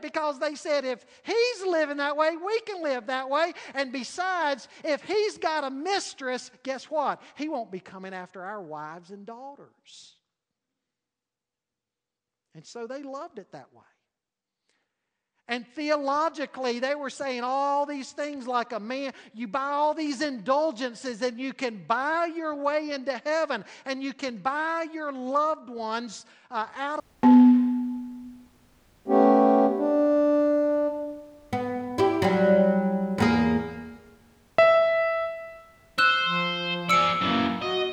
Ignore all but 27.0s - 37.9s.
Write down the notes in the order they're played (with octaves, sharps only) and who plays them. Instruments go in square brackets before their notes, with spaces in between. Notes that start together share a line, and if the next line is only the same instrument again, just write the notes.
[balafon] B3
[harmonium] A3 B3 C#4 G4
D4
[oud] B3
E4 G4
F#3 G3
E2 A#3 G#4
[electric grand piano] E5
[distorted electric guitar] C5 [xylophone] E6 F#6 E7
[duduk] F3
[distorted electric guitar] G#4 D5 [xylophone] E6 C#7
[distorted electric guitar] F#2 E3 [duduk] A#3
[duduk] F#4 [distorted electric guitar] D#5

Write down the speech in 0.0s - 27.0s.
because they said, if he's living that way, we can live that way. And besides, if he's got a mistress, guess what? He won't be coming after our wives and daughters. And so they loved it that way. And theologically, they were saying all these things like a man, you buy all these indulgences and you can buy your way into heaven and you can buy your loved ones uh, out